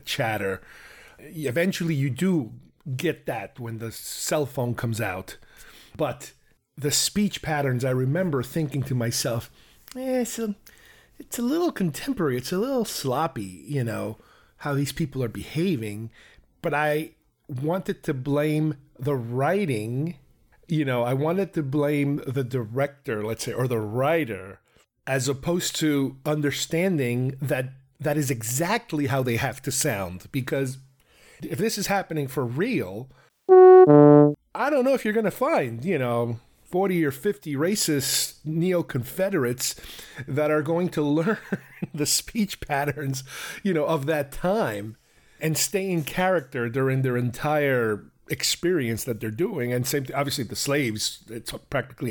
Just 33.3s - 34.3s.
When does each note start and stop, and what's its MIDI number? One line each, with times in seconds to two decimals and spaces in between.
33.50 33.82 66
33.87 34.27 50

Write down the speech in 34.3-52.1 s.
I don't know if you're going to find, you know, 40 or 50 racist neo Confederates that are going to learn the speech patterns, you know, of that time and stay in character during their entire experience that they're doing. And same, obviously, the slaves, it's practically